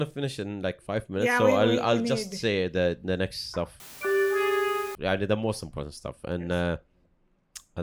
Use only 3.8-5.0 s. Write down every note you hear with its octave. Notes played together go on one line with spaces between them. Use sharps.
G4 D5 F#6 D7
G#4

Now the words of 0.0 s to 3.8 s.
to finish in like five minutes, Yeah, so we- I'll we- I'll we just need- say the the next stuff.